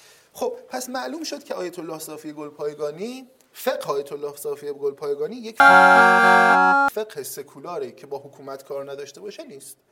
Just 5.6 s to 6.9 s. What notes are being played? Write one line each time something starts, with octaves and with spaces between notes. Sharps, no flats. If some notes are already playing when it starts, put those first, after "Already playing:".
Already playing: C#4 F5 G5
F#3
A#3
F#3
C#4